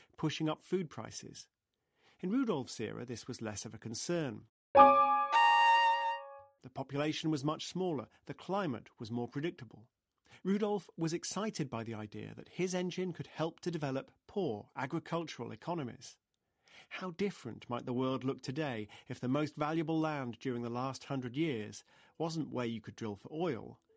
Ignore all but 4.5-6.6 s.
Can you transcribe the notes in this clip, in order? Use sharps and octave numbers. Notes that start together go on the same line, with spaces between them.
C#5 G#5 D6
A#5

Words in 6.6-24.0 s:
The population was much smaller, the climate was more predictable. Rudolf was excited by the idea that his engine could help to develop poor agricultural economies. How different might the world look today if the most valuable land during the last hundred years wasn't where you could drill for oil,